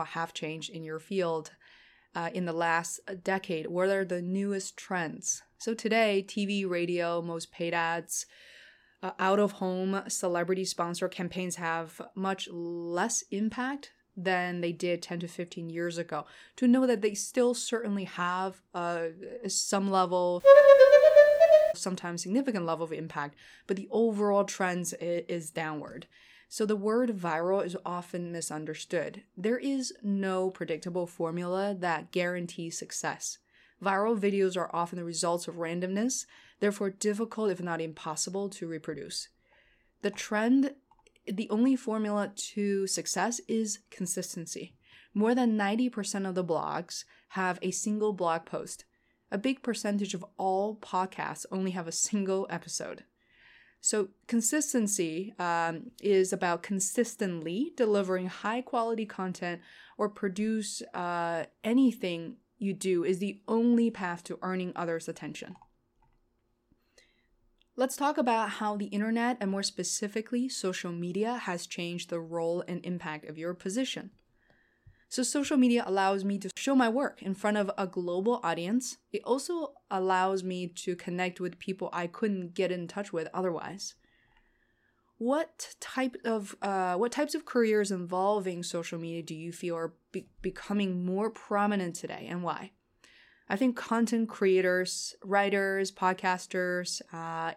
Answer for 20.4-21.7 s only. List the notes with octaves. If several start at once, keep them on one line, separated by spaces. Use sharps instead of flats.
C#5
D5
C#5
C5
D5
D#5
D5
E5
D#5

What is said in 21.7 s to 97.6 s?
sometimes significant level of impact, but the overall trends is downward. So the word viral is often misunderstood. There is no predictable formula that guarantees success. Viral videos are often the results of randomness, therefore difficult if not impossible to reproduce. The trend, the only formula to success is consistency. More than 90% of the blogs have a single blog post. A big percentage of all podcasts only have a single episode. So consistency um, is about consistently delivering high quality content or produce uh, anything you do is the only path to earning others' attention. Let's talk about how the internet and more specifically social media has changed the role and impact of your position. So social media allows me to show my work in front of a global audience. It also allows me to connect with people I couldn't get in touch with otherwise. What type of uh, what types of careers involving social media do you feel are be- becoming more prominent today, and why? I think content creators, writers, podcasters, uh,